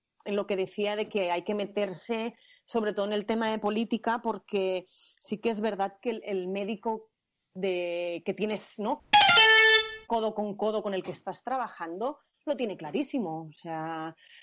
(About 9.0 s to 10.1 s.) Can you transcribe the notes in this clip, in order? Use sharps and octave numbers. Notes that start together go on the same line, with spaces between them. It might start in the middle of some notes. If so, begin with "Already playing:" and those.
G#5
G5
F5
A4